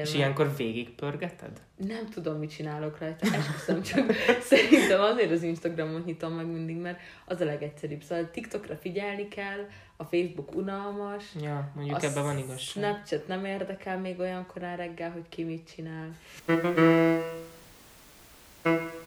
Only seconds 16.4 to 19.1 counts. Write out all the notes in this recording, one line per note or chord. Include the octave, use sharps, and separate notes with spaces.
E3
F3
E3
E3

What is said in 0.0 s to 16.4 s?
És mert... ilyenkor végigpörgeted? Nem tudom, mit csinálok rajta. Esküszöm, csak szerintem azért az Instagramot nyitom meg mindig, mert az a legegyszerűbb. Szóval TikTokra figyelni kell, a Facebook unalmas. Ja, mondjuk ebben van igazság. Snapchat nem érdekel még olyan korán reggel, hogy ki mit csinál.